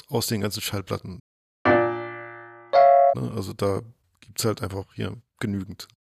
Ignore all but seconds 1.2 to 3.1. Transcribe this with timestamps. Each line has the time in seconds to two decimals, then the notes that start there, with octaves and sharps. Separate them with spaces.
1.65 A#2 D4 D5
2.73 C#5 E5 F5